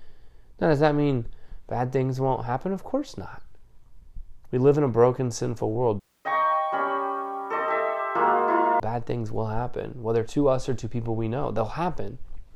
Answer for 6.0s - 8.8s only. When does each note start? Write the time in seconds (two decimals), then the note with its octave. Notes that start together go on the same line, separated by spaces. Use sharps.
6.25 D#5 G5 A#5 C#6
6.72 G3 C#4 B5
7.50 A4 C5 D#5 D6
7.68 G4 E5
8.15 G#3 A#3 F4 F#4
8.48 E4 F4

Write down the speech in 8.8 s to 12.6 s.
Bad things will happen, whether to us or to people we know. They'll happen.